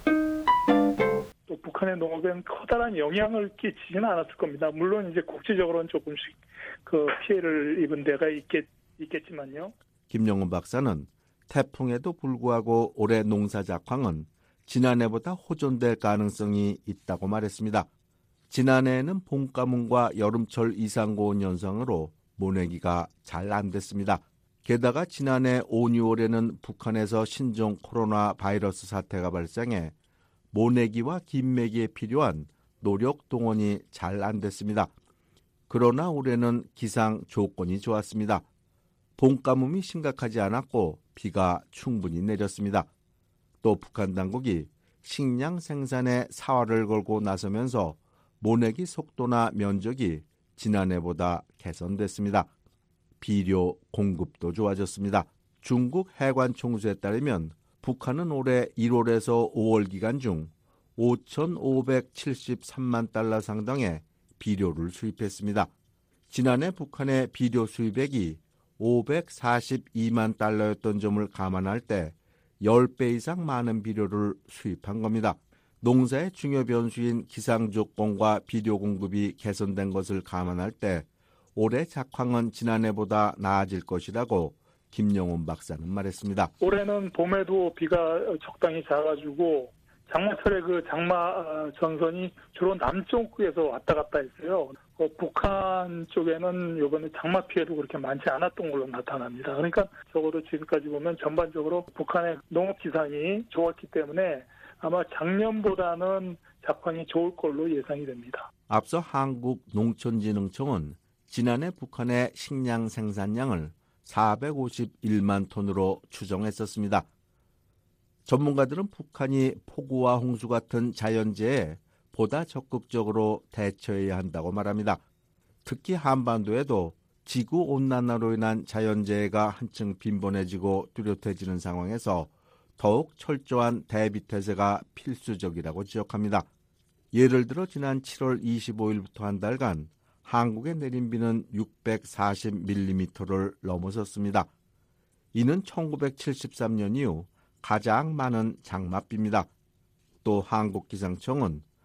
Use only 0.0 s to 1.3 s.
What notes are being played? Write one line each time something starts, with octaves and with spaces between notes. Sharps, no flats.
D#4
B5
G#3 D4 B4 D5 F5
C#2 G2 A4 C5